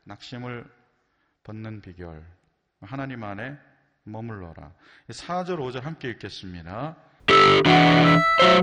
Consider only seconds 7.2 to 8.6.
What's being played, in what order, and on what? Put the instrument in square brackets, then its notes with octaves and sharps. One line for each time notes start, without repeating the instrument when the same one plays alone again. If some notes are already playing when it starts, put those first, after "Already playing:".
[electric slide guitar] D3 G4 A4 [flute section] E6
[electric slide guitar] E3 D4 [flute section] F#4 E5
[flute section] E5 E6
[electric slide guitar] F#3 C5